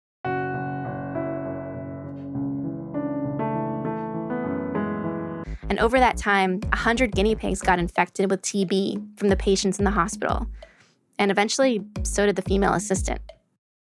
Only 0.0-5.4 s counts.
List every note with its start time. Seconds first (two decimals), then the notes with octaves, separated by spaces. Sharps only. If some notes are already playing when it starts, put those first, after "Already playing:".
0.24 F#1 F#4
0.54 F#1
0.85 F#1
1.15 F#2 E4
1.45 F#2
1.75 F#1
2.04 C#3
2.34 C#2
2.64 E3
2.94 C#3 D4
3.24 C#2
3.39 A3
3.54 E3
3.84 E3 A3
4.14 E3
4.30 B3
4.44 F#2
4.74 E3 G#3
5.04 E3